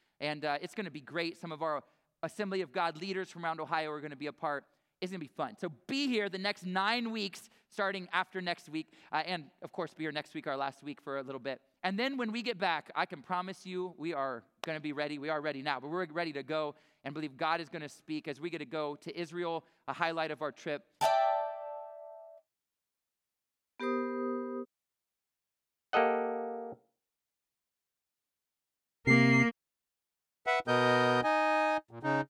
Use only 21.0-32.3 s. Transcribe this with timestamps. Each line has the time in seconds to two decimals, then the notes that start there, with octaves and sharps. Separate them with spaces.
21.01 D5 E5 G5 A5
23.80 B3 G4 A#4 C5 D#6
25.93 A#3 G4 A4 D#5 F#5
29.07 C3 A#3 C7
30.47 B4 E5 F#5
30.68 B2 B3 A#4 D#5 G6
31.24 D#4 D#5 G#5
31.91 A#2
32.03 C#3 D#4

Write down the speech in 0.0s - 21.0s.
And uh, it's going to be great. Some of our Assembly of God leaders from around Ohio are going to be a part. It's going to be fun. So be here the next nine weeks, starting after next week. Uh, and of course, be here next week, our last week for a little bit. And then when we get back, I can promise you we are going to be ready. We are ready now, but we're ready to go and believe God is going to speak as we get to go to Israel, a highlight of our trip.